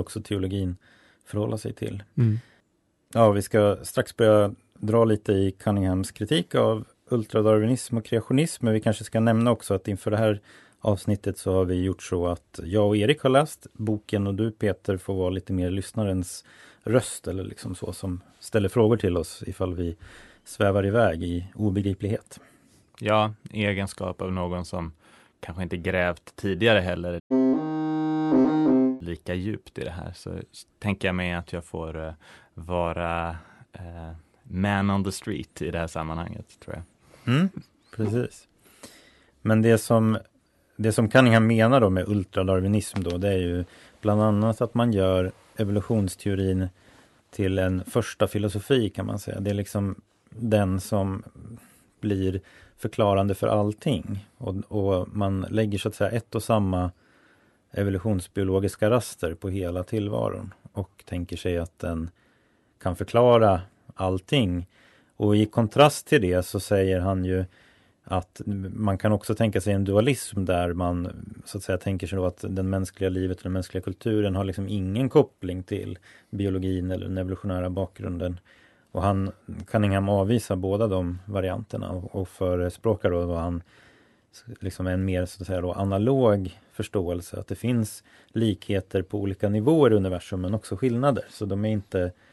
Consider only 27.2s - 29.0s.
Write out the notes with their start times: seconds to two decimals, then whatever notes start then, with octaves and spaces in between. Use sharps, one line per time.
27.31 C3
27.54 D#3
28.33 C3
28.45 D#3
28.67 C3